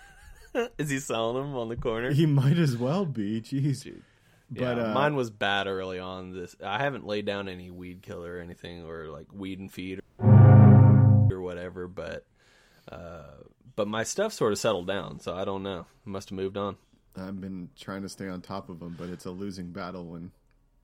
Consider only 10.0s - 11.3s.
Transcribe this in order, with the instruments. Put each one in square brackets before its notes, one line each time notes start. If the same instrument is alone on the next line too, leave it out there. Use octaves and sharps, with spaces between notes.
[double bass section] G#2 C3